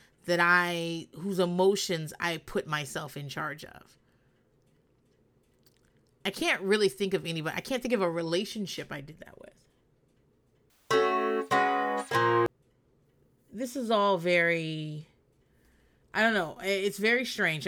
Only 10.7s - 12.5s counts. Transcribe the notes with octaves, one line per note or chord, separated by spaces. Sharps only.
A3 C#4 F#4
G#3 C#4 F#4 B4
A#2 F3 A#3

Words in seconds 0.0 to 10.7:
that I whose emotions I put myself in charge of. I can't really think of anybody. I can't think of a relationship I did that with.